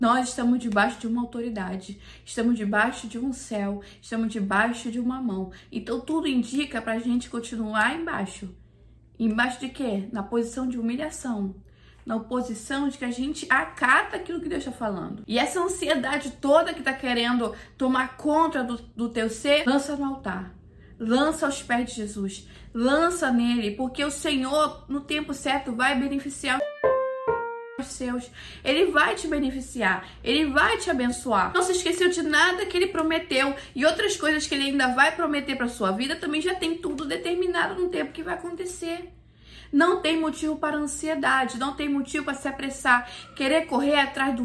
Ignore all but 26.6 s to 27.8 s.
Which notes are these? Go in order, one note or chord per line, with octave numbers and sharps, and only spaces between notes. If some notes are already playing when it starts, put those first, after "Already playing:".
Already playing: D5
C5
A#4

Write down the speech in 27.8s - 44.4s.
os seus. Ele vai te beneficiar, ele vai te abençoar. Não se esqueceu de nada que ele prometeu e outras coisas que ele ainda vai prometer para sua vida também já tem tudo determinado no tempo que vai acontecer. Não tem motivo para ansiedade, não tem motivo para se apressar, querer correr atrás do